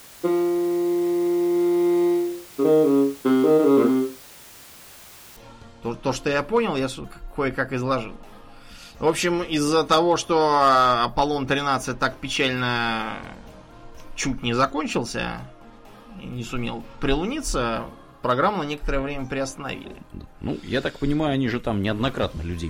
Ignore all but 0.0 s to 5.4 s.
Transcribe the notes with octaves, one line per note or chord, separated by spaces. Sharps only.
F3
C#3
D#3
C#3
C3
D#3
D#3
C#3
A#2
C3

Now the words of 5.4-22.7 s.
То, то, что я понял, я кое-как изложил. В общем, из-за того, что а, Аполлон-13 так печально чуть не закончился, не сумел прилуниться, программу на некоторое время приостановили. Ну, я так понимаю, они же там неоднократно людей